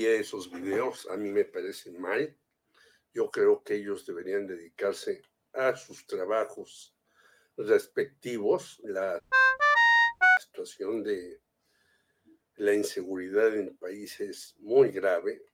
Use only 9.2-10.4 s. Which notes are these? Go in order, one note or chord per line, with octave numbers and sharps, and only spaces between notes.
C5
D5
A#5
F#5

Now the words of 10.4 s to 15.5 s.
situación de la inseguridad en el país es muy grave,